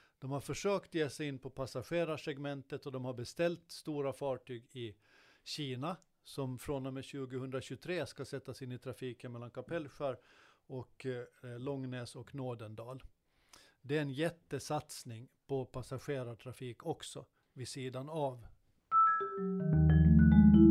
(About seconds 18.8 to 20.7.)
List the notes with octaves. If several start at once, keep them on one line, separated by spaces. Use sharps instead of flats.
E6
G#6
G4
F#3
D#3
D#2
F3
A3
F#6
G#3
E4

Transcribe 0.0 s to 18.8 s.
De har försökt ge sig in på passagerarsegmentet och de har beställt stora fartyg i Kina som från och med 2023 ska sättas in i trafiken mellan Kapellskär och eh, Långnäs och Nådendal. Det är en jättesatsning på passagerartrafik också vid sidan av